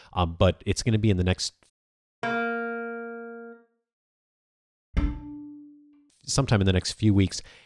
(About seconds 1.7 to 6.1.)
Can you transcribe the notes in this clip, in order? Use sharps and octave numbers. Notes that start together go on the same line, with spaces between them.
A#3
D4